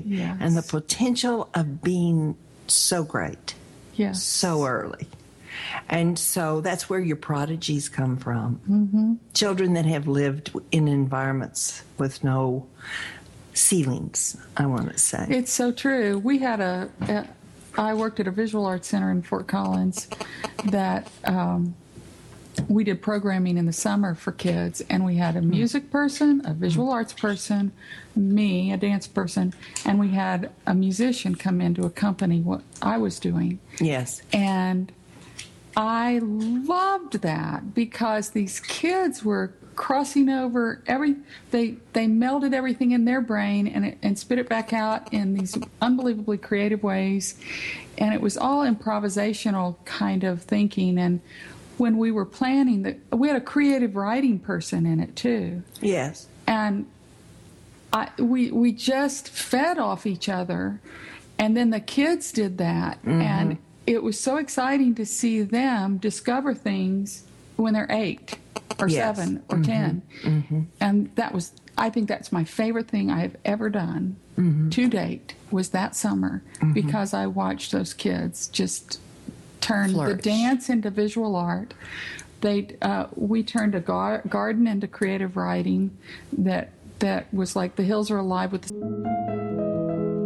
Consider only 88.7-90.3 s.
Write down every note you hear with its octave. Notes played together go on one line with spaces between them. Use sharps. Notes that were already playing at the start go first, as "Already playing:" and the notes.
Already playing: G#3
A2 E5
A2 F5
G#3 E5
E3
D#5
E3
E5
G#3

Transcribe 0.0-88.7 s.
Yes. and the potential of being so great yes. so early. And so that's where your prodigies come from. Mm-hmm. Children that have lived in environments with no ceilings, I want to say. It's so true. We had a, a I worked at a visual arts center in Fort Collins that um, we did programming in the summer for kids, and we had a hmm. music person, a visual arts person, me, a dance person, and we had a musician come in to accompany what I was doing. yes. And I loved that because these kids were crossing over every they they melded everything in their brain and it, and spit it back out in these unbelievably creative ways and it was all improvisational kind of thinking and when we were planning that we had a creative writing person in it too. Yes. and I, we we just fed off each other, and then the kids did that, mm-hmm. and it was so exciting to see them discover things when they're eight or Yes. seven or mm-hmm. 10 mm-hmm. and that was I think that's my favorite thing I've ever done to date was that summer because I watched those kids just turn Flourish. the dance into visual art. They uh, we turned a gar- garden into creative writing that that was like the hills are alive with the